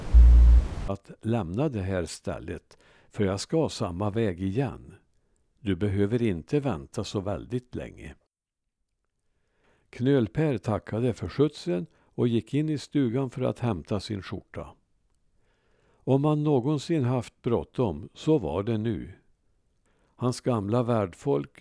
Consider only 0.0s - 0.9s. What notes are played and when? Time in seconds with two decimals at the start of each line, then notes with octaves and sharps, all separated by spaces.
0.13 A#1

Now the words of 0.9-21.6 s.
att lämna det här stället, för jag ska samma väg igen. Du behöver inte vänta så väldigt länge. Knölpär tackade för skjutsen och gick in i stugan för att hämta sin skjorta. Om han någonsin haft bråttom så var det nu. Hans gamla värdfolk